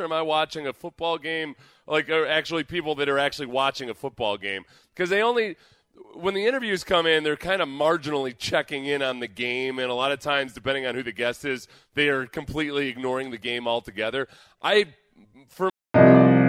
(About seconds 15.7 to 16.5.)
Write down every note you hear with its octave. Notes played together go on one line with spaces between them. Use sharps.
C2 C3 F3 D#5
D5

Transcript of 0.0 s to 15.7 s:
am I watching a football game? Like, are actually people that are actually watching a football game because they only when the interviews come in, they're kind of marginally checking in on the game, and a lot of times, depending on who the guest is, they are completely ignoring the game altogether. I, for